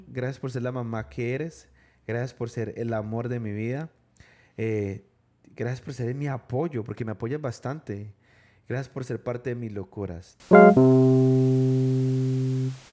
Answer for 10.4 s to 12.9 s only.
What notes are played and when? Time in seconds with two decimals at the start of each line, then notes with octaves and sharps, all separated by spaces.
10.51 F#3 G#3 F5
10.77 C3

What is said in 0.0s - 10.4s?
Gracias por ser la mamá que eres. Gracias por ser el amor de mi vida. Eh, gracias por ser mi apoyo, porque me apoyas bastante. Gracias por ser parte de mis locuras.